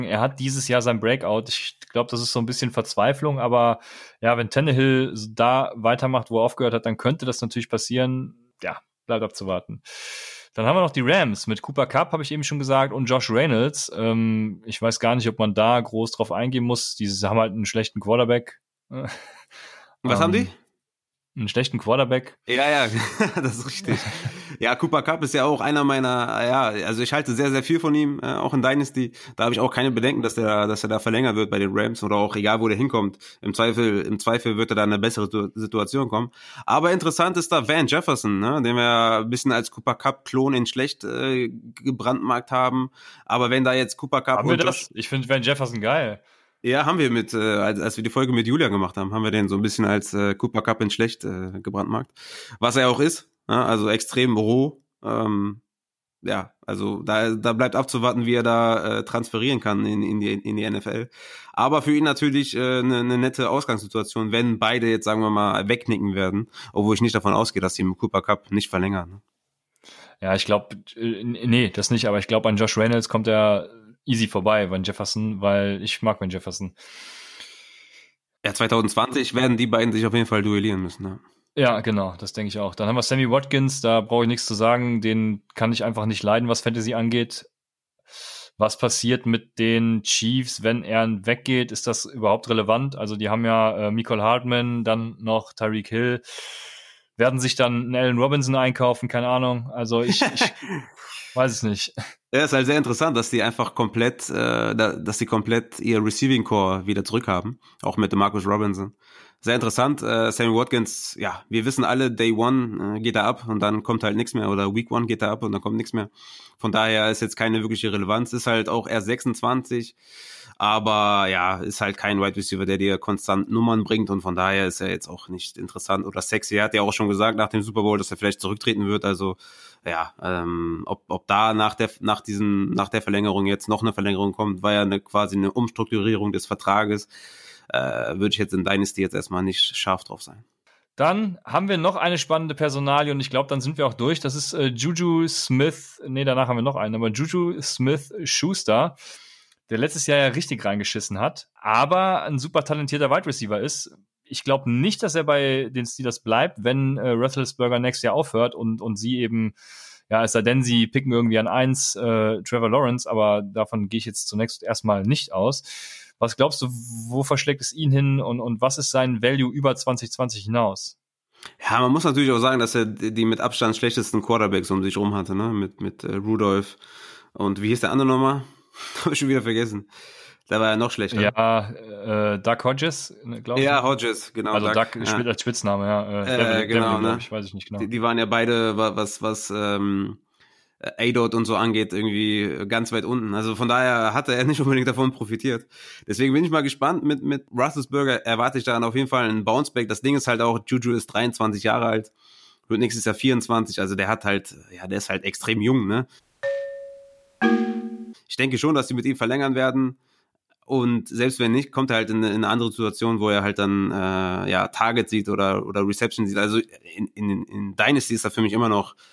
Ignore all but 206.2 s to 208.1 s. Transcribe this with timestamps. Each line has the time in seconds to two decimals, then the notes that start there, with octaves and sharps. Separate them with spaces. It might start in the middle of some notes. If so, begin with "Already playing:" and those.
206.43 C#5
207.42 A3 A#3 E4 F#4 A#4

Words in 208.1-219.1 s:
Ich denke schon, dass sie mit ihm verlängern werden. Und selbst wenn nicht, kommt er halt in, in eine andere Situation, wo er halt dann äh, ja Target sieht oder oder Reception sieht. Also in, in, in Dynasty ist er für mich immer noch